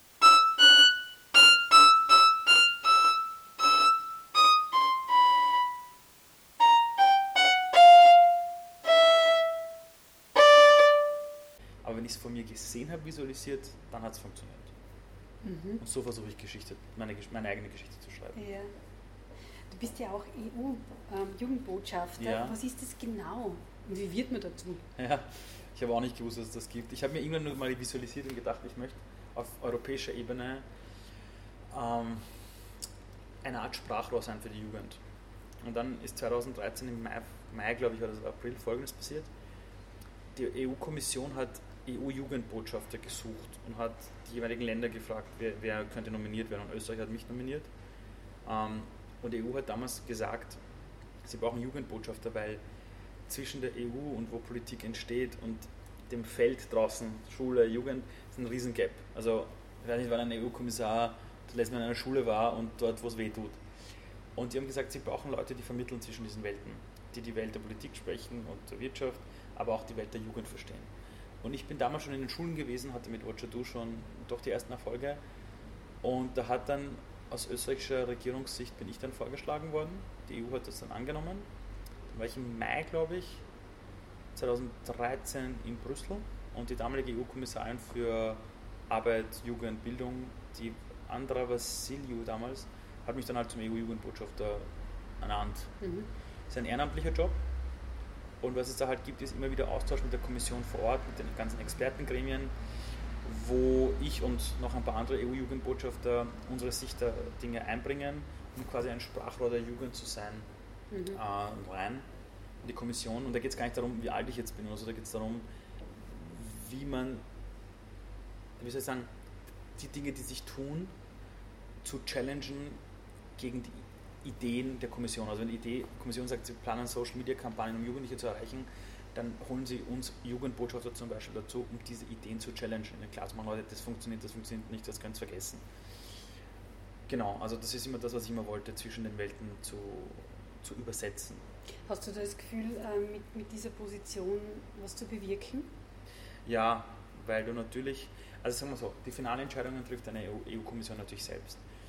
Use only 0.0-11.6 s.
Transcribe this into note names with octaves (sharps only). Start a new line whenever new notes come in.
E6
F#6
F6
E6
E6
F6
E6
E6
D#6
C6
B5
A#5
G5
F#5
F5
E5
D5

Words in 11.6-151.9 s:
Aber wenn ich es von mir gesehen habe, visualisiert, dann hat es funktioniert. Mhm. Und so versuche ich Geschichte, meine, meine eigene Geschichte zu schreiben. Ja. Du bist ja auch EU-Jugendbotschafter. Ähm, ja. Was ist das genau? Und wie wird man dazu? Ja, ich habe auch nicht gewusst, dass es das gibt. Ich habe mir irgendwann nur mal visualisiert und gedacht, ich möchte auf europäischer Ebene ähm, eine Art Sprachrohr sein für die Jugend. Und dann ist 2013 im Mai, Mai glaube ich, oder April folgendes passiert. Die EU-Kommission hat EU-Jugendbotschafter gesucht und hat die jeweiligen Länder gefragt, wer, wer könnte nominiert werden. Und Österreich hat mich nominiert. Ähm, und die EU hat damals gesagt, sie brauchen Jugendbotschafter, weil zwischen der EU und wo Politik entsteht und dem Feld draußen, Schule, Jugend, ist ein Riesengap. Also, ich weiß nicht, wann ein EU-Kommissar das letzte Mal in einer Schule war und dort, wo es weh tut. Und die haben gesagt, sie brauchen Leute, die vermitteln zwischen diesen Welten, die die Welt der Politik sprechen und der Wirtschaft, aber auch die Welt der Jugend verstehen. Und ich bin damals schon in den Schulen gewesen, hatte mit Do schon doch die ersten Erfolge. Und da hat dann aus österreichischer Regierungssicht bin ich dann vorgeschlagen worden. Die EU hat das dann angenommen. Dann war ich im Mai, glaube ich, 2013 in Brüssel und die damalige EU-Kommissarin für Arbeit, Jugend, Bildung, die Andra Vassiliou damals, hat mich dann halt zum EU-Jugendbotschafter ernannt. Mhm. Das ist ein ehrenamtlicher Job, und was es da halt gibt, ist immer wieder Austausch mit der Kommission vor Ort, mit den ganzen Expertengremien, wo ich und noch ein paar andere EU-Jugendbotschafter unsere Sicht der Dinge einbringen, um quasi ein Sprachrohr der Jugend zu sein mhm. äh, rein in die Kommission. Und da geht es gar nicht darum, wie alt ich jetzt bin, also da geht es darum, wie man, wie soll ich sagen, die Dinge, die sich tun, zu challengen gegen die Ideen der Kommission. Also wenn die Idee, Kommission sagt, sie planen Social Media Kampagnen, um Jugendliche zu erreichen, dann holen sie uns Jugendbotschafter zum Beispiel dazu, um diese Ideen zu challengen. Klar zu machen, Leute, das funktioniert, das funktioniert nicht, das könnt ihr vergessen. Genau, also das ist immer das, was ich immer wollte, zwischen den Welten zu, zu übersetzen. Hast du das Gefühl, äh, mit, mit dieser Position was zu bewirken? Ja, weil du natürlich, also sagen wir so, die finale Entscheidungen trifft eine EU-Kommission e natürlich selbst.